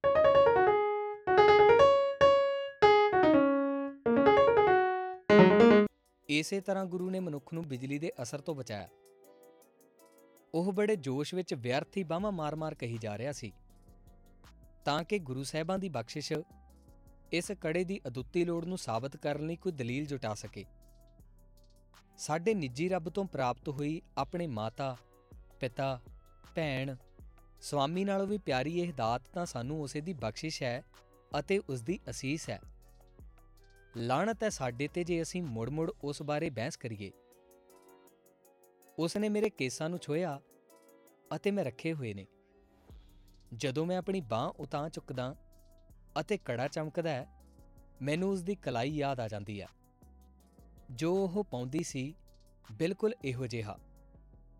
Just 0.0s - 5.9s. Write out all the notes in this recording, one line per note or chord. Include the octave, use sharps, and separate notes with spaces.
C#5
D#5
C#5
C#5
A#4
F#4
G#4
F#4
G#4
G#4
G#4
A#4
C#5
C#5
G#4
F#4
D#4
C#4
A#3
C#4
G#4
C#5
A#4
G#4
F#4
G#3
F#3
G#3
A#3
G#3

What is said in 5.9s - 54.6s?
ਇਸੇ ਤਰ੍ਹਾਂ ਗੁਰੂ ਨੇ ਮਨੁੱਖ ਨੂੰ ਬਿਜਲੀ ਦੇ ਅਸਰ ਤੋਂ ਬਚਾਇਆ। ਉਹ ਬੜੇ ਜੋਸ਼ ਵਿੱਚ ਵਿਅਰਥੀ ਬਾਹਾਂ ਮਾਰ-ਮਾਰ ਕਹੀ ਜਾ ਰਿਹਾ ਸੀ। ਤਾਂ ਕਿ ਗੁਰੂ ਸਾਹਿਬਾਂ ਦੀ ਬਖਸ਼ਿਸ਼ ਇਸ ਕੜੇ ਦੀ ਅਦੁੱਤੀ ਲੋੜ ਨੂੰ ਸਾਬਤ ਕਰਨ ਲਈ ਕੋਈ ਦਲੀਲ ਜੁਟਾ ਸਕੇ। ਸਾਡੇ ਨਿੱਜੀ ਰੱਬ ਤੋਂ ਪ੍ਰਾਪਤ ਹੋਈ ਆਪਣੇ ਮਾਤਾ, ਪਿਤਾ, ਭੈਣ, ਸਵਾਮੀ ਨਾਲੋਂ ਵੀ ਪਿਆਰੀ ਇਹ ਦਾਤ ਤਾਂ ਸਾਨੂੰ ਉਸੇ ਦੀ ਬਖਸ਼ਿਸ਼ ਹੈ ਅਤੇ ਉਸ ਦੀ ਅਸੀਸ ਹੈ। ਲਾਣਤ ਹੈ ਸਾਡੇ ਤੇ ਜੇ ਅਸੀਂ ਮੁੜ-ਮੁੜ ਉਸ ਬਾਰੇ ਬਹਿਸ ਕਰੀਏ। ਉਸ ਨੇ ਮੇਰੇ ਕੇਸਾਂ ਨੂੰ ਛੋਇਆ ਅਤੇ ਮੈਂ ਰੱਖੇ ਹੋਏ ਨੇ। ਜਦੋਂ ਮੈਂ ਆਪਣੀ ਬਾਹ ਉਤਾਂ ਚੁੱਕਦਾ ਅਤੇ ਕੜਾ ਚਮਕਦਾ ਹੈ, ਮੈਨੂੰ ਉਸ ਦੀ ਕਲਾਈ ਯਾਦ ਆ ਜਾਂਦੀ ਹੈ। ਜੋ ਉਹ ਪਾਉਂਦੀ ਸੀ, ਬਿਲਕੁਲ ਇਹੋ ਜਿਹਾ।